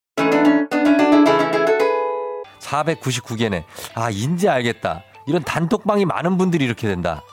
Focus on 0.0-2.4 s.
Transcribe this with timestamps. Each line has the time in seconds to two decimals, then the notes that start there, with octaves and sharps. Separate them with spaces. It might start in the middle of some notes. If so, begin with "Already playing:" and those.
0.17 G#2 E3 A3 C#4
0.32 B3 D4
0.45 C#4
0.71 B3 D4
0.85 C#4 E4
0.99 D4 F#4
1.12 E4 G#4
1.26 C#3 E3 A3 E4 G#4
1.39 C#4 E4
1.53 E4 G#4
1.67 F#4 A4
1.79 G#4 B4